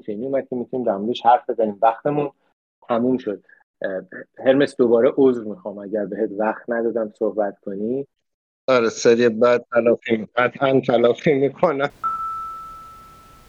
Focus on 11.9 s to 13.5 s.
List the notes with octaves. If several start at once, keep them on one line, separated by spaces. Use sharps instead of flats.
E6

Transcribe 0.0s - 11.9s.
چنینی اومد که می‌تونیم در موردش حرف بزنیم. وقتمون تموم شد. هرمس دوباره عذر می‌خوام. اگر بهت وقت ندادم صحبت کنی. آره سری بعد تلافی قطعا تلافی می‌کنم